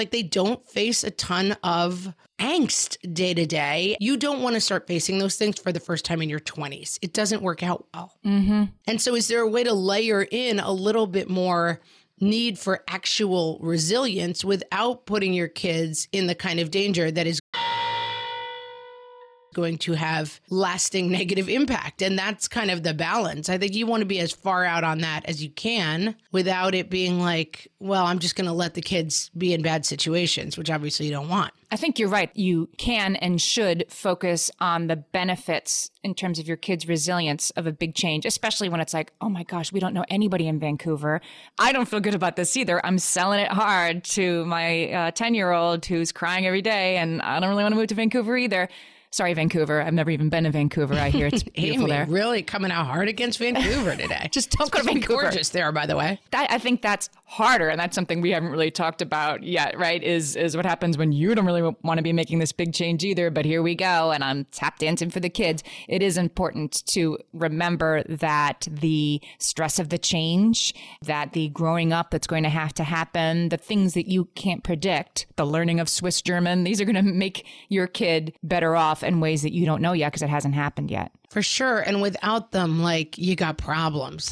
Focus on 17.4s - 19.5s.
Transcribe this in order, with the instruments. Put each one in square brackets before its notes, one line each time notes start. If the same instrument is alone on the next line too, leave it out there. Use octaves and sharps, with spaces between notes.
[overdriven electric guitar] B4 A#5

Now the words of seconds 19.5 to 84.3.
going to have lasting negative impact. And that's kind of the balance. I think you want to be as far out on that as you can without it being like, well, I'm just going to let the kids be in bad situations, which obviously you don't want. I think you're right. You can and should focus on the benefits in terms of your kids' resilience of a big change, especially when it's like, oh my gosh, we don't know anybody in Vancouver. I don't feel good about this either. I'm selling it hard to my 10 uh, year old who's crying every day, and I don't really want to move to Vancouver either. Sorry, Vancouver. I've never even been to Vancouver. I hear it's beautiful Amy, there. Really coming out hard against Vancouver today. Just don't go to It's Vancouver. Gorgeous there, by the way. That, I think that's harder, and that's something we haven't really talked about yet. Right? Is is what happens when you don't really want to be making this big change either. But here we go, and I'm tap dancing for the kids. It is important to remember that the stress of the change, that the growing up that's going to have to happen, the things that you can't predict, the learning of Swiss German, these are going to make your kid better off in ways that you don't know yet because it hasn't happened yet. For sure. And without them, like, you got problems.